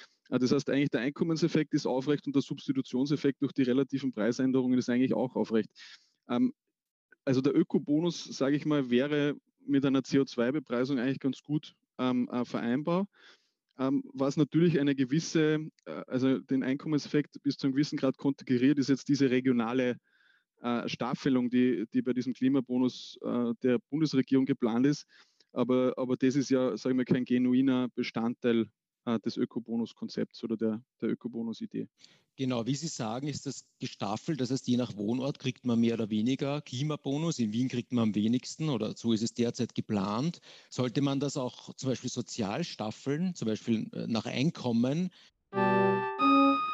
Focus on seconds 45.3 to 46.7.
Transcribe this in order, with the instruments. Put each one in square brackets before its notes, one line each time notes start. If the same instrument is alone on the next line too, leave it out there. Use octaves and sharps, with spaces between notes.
[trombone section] B2 G3 [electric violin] G4 A5
[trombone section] C#4 [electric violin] D#6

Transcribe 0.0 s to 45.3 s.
Äh, das heißt, eigentlich der Einkommenseffekt ist aufrecht und der Substitutionseffekt durch die relativen Preisänderungen ist eigentlich auch aufrecht. Ähm, also der Ökobonus, sage ich mal, wäre mit einer CO2-Bepreisung eigentlich ganz gut ähm, äh, vereinbar. Ähm, was natürlich eine gewisse, äh, also den Einkommenseffekt bis zu einem gewissen Grad konterkariert, ist jetzt diese regionale äh, Staffelung, die, die bei diesem Klimabonus äh, der Bundesregierung geplant ist. Aber, aber das ist ja, sagen wir, kein genuiner Bestandteil des Ökobonus-Konzepts oder der, der Ökobonus-Idee. Genau, wie Sie sagen, ist das gestaffelt. Das heißt, je nach Wohnort kriegt man mehr oder weniger Klimabonus. In Wien kriegt man am wenigsten oder so ist es derzeit geplant. Sollte man das auch zum Beispiel sozial staffeln, zum Beispiel äh, nach Einkommen,